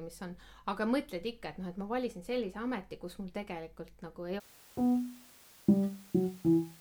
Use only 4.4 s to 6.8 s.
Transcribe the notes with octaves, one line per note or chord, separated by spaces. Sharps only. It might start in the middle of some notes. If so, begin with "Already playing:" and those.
B3
G3
F#3
E3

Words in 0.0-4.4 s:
mis on, aga mõtled ikka, et noh, et ma valisin sellise ameti, kus mul tegelikult nagu ei